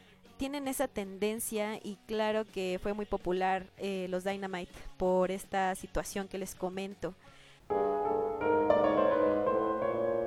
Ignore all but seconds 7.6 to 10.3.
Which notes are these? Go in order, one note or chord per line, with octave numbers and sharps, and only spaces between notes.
G2 G#4
G2 A4
G#2 A#4
D5
G#2
C#5
C5
G#2 B4
A2 C5
A#2 C#5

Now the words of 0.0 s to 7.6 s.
tienen esa tendencia y claro que fue muy popular eh, los Dynamite por esta situación que les comento.